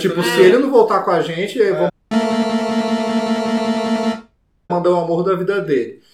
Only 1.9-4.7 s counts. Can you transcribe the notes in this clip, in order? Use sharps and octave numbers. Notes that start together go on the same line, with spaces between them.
A3 A#3